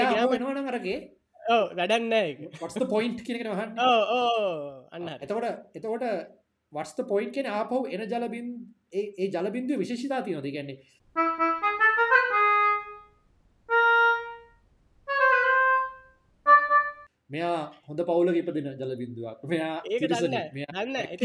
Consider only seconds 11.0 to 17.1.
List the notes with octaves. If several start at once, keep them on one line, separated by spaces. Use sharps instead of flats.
E4
E4
G#4
A4
A#4
C5
B4
G#4
A#4
C#5
C5
B4
C5
D5
D5